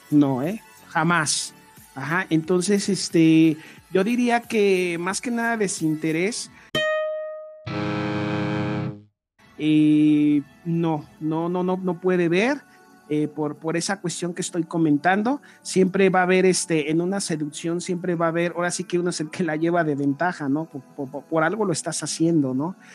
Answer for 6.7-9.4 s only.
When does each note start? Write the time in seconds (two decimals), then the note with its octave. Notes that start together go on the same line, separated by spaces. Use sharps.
6.75 D#5
7.67 C2 G#2 E3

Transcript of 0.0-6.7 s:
No, ¿eh? Jamás. Ajá, entonces, este, yo diría que más que nada desinterés,